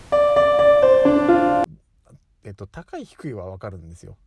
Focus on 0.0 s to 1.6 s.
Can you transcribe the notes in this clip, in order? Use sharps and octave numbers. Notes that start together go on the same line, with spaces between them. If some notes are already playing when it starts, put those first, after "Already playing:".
D5
D5
D5
C5
D4
F4